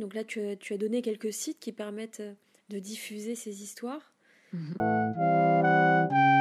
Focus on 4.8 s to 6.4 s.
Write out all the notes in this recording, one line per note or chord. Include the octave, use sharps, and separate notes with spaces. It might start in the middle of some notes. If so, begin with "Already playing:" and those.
Already playing: A2 E3 A3 F#5
E3 G3 C4 F5
F#5
C#3 G5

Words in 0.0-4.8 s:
Donc là, tu as, donné quelques sites qui permettent euh, de diffuser ces histoires. Mhm.